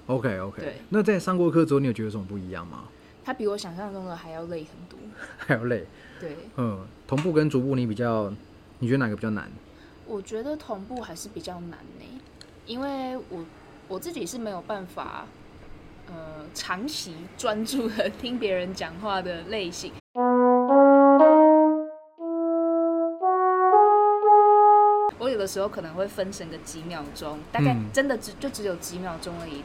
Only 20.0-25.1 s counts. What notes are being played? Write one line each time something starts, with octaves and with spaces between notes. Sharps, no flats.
B3
C#4
D#4
E4
F#4
G#4
G#4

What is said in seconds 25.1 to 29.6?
我有的时候可能会分神个几秒钟，大概嗯真的只就只有几秒钟而已。